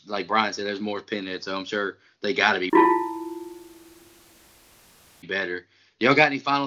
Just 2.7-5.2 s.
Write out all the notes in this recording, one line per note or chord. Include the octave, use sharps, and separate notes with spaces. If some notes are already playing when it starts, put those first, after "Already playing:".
E4 F4 A5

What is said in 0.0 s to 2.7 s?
like Brian said, there's more Pinhead, so I'm sure they got to be